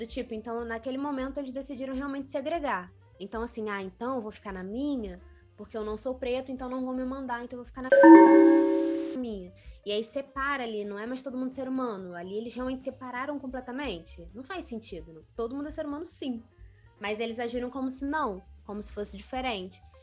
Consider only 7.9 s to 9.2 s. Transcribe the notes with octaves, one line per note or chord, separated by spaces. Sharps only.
C#5
E4
G4
D4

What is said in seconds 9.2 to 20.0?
minha. E aí separa ali, não é mais todo mundo ser humano. Ali eles realmente separaram completamente. Não faz sentido. Não. Todo mundo é ser humano, sim. Mas eles agiram como se não, como se fosse diferente.